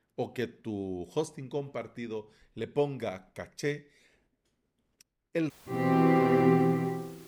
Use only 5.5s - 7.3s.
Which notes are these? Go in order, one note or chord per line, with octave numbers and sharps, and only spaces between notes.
B2 E3 C4 G4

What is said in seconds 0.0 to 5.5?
o que tu hosting compartido le ponga caché, el